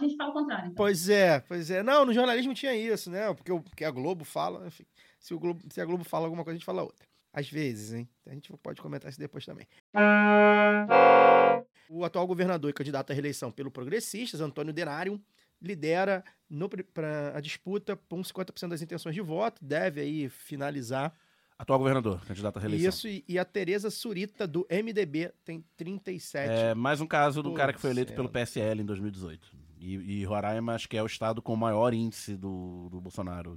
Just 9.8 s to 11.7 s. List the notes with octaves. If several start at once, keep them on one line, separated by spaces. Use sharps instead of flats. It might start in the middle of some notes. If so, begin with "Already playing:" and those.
G#3
C#3 F#3 A#3 B4 C5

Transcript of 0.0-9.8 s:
a gente fala o contrário. então. Pois é, pois é. Não, no jornalismo tinha isso, né? Porque, o- porque a Globo fala, enfim. Se, o Globo, se a Globo fala alguma coisa, a gente fala outra. Às vezes, hein? A gente pode comentar isso depois também.